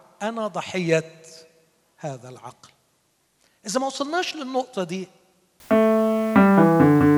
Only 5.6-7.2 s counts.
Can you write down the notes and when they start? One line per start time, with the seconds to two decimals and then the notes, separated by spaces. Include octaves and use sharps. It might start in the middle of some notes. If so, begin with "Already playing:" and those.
5.71 A3
6.36 G3
6.57 E3
6.80 D3
7.01 D3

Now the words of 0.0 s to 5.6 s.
أنا ضحية هذا العقل. إذا ما وصلناش للنقطة دي